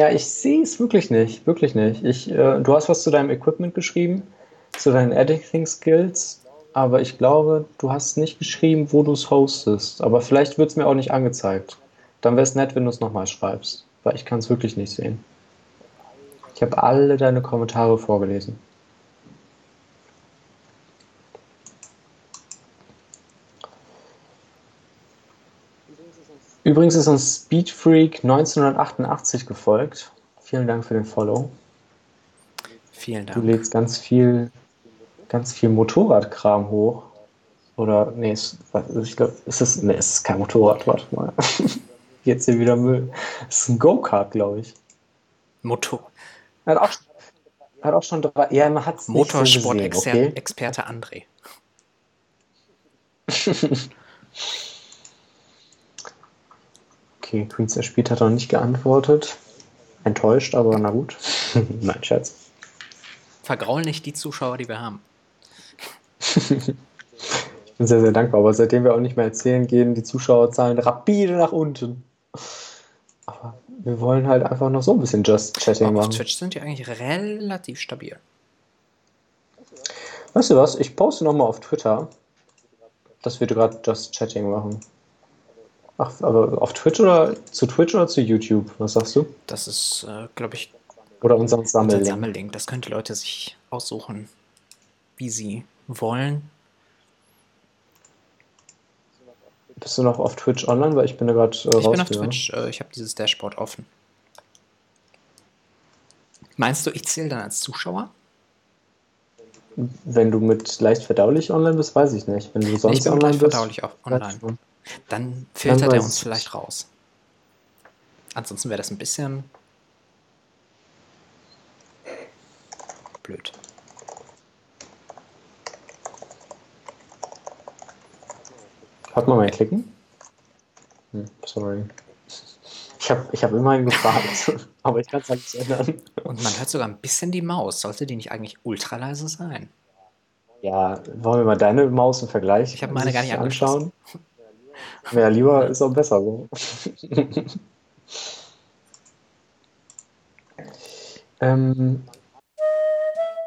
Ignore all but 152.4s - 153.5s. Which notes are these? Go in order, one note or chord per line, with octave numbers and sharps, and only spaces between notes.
D#5
E5